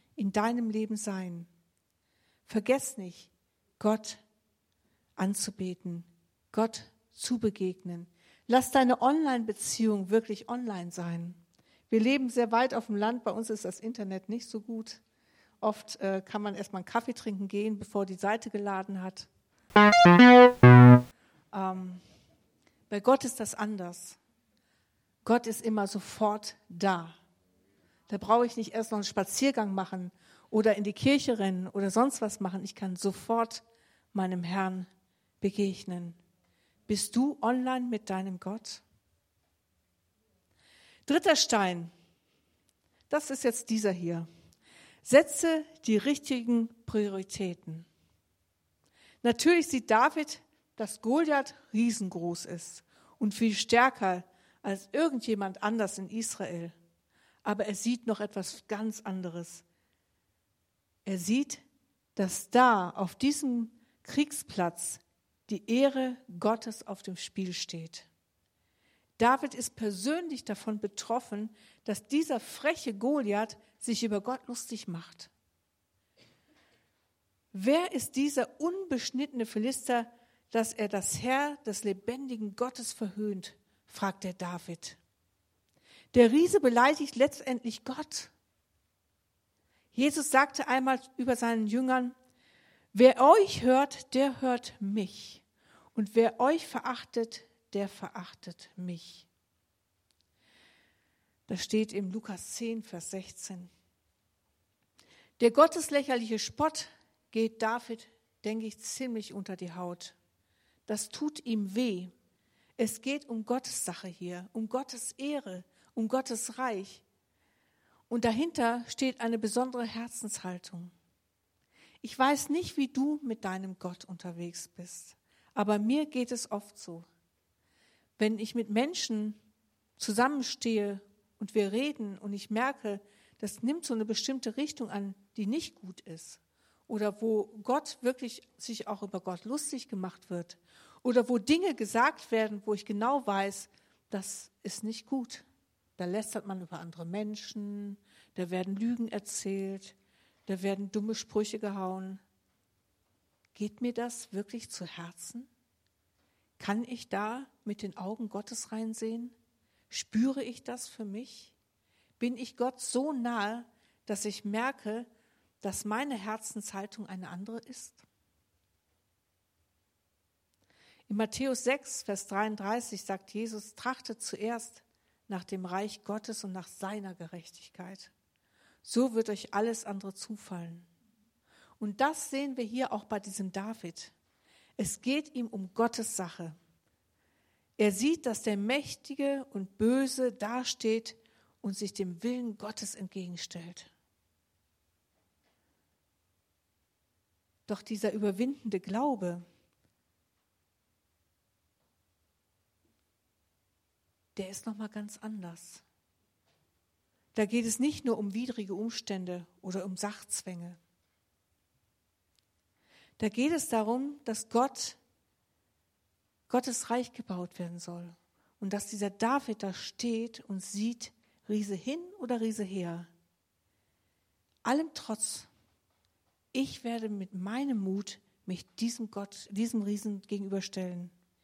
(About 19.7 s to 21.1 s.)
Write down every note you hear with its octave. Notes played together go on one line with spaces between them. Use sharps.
G#3
F5
F3
B3
B2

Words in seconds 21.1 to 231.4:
Ähm, bei Gott ist das anders. Gott ist immer sofort da. Da brauche ich nicht erst noch einen Spaziergang machen oder in die Kirche rennen oder sonst was machen. Ich kann sofort meinem Herrn begegnen. Bist du online mit deinem Gott? Dritter Stein. Das ist jetzt dieser hier. Setze die richtigen Prioritäten. Natürlich sieht David, dass Goliath riesengroß ist und viel stärker als irgendjemand anders in Israel. Aber er sieht noch etwas ganz anderes. Er sieht, dass da auf diesem Kriegsplatz die Ehre Gottes auf dem Spiel steht. David ist persönlich davon betroffen, dass dieser freche Goliath sich über Gott lustig macht. Wer ist dieser unbeschnittene Philister, dass er das Herr des lebendigen Gottes verhöhnt? fragt der David. Der Riese beleidigt letztendlich Gott. Jesus sagte einmal über seinen Jüngern, wer euch hört, der hört mich. Und wer euch verachtet, der verachtet mich. Das steht im Lukas 10, Vers 16. Der gotteslächerliche Spott geht David, denke ich, ziemlich unter die Haut. Das tut ihm weh. Es geht um Gottes Sache hier, um Gottes Ehre, um Gottes Reich. Und dahinter steht eine besondere Herzenshaltung. Ich weiß nicht, wie du mit deinem Gott unterwegs bist, aber mir geht es oft so. Wenn ich mit Menschen zusammenstehe und wir reden und ich merke, das nimmt so eine bestimmte Richtung an, die nicht gut ist, oder wo Gott wirklich sich auch über Gott lustig gemacht wird oder wo Dinge gesagt werden, wo ich genau weiß, das ist nicht gut. Da lästert man über andere Menschen, da werden Lügen erzählt, da werden dumme Sprüche gehauen. Geht mir das wirklich zu Herzen? Kann ich da mit den Augen Gottes reinsehen? Spüre ich das für mich? Bin ich Gott so nahe, dass ich merke, dass meine Herzenshaltung eine andere ist? In Matthäus 6, Vers 33 sagt Jesus, trachtet zuerst nach dem Reich Gottes und nach seiner Gerechtigkeit. So wird euch alles andere zufallen. Und das sehen wir hier auch bei diesem David. Es geht ihm um Gottes Sache. Er sieht, dass der Mächtige und Böse dasteht und sich dem Willen Gottes entgegenstellt. Doch dieser überwindende Glaube, der ist noch mal ganz anders. Da geht es nicht nur um widrige Umstände oder um Sachzwänge. Da geht es darum, dass Gott Gottes Reich gebaut werden soll und dass dieser David da steht und sieht, Riese hin oder Riese her. Allem trotz, ich werde mit meinem Mut mich diesem Gott, diesem Riesen gegenüberstellen.